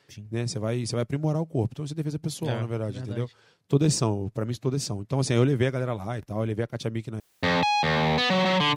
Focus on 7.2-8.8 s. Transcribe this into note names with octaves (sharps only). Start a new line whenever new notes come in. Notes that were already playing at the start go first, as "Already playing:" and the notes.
F2
G#5
D#2
B3
F#3
F#3
D3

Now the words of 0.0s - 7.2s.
Sim. Né? Você vai, você vai aprimorar o corpo. Então isso é defesa pessoal, É, na verdade, verdade. entendeu? Todas são, pra mim todas são. Então, assim, eu levei a galera lá e tal, eu levei a Katia Mick na